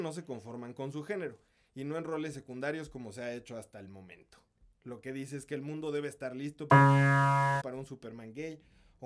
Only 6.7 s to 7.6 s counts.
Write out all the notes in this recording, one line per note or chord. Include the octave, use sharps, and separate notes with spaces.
C#3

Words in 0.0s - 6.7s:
no se conforman con su género y no en roles secundarios como se ha hecho hasta el momento. Lo que dice es que el mundo debe estar listo